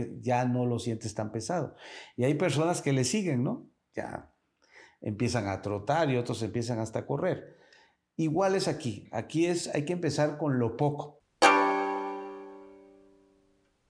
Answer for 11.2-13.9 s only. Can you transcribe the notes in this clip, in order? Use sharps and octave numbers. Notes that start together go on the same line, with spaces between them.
G3 D4 G4 C#5